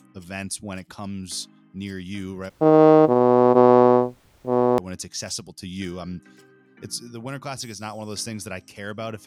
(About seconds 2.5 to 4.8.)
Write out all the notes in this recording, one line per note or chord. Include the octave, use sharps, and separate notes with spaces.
D#3
B2
B2
B2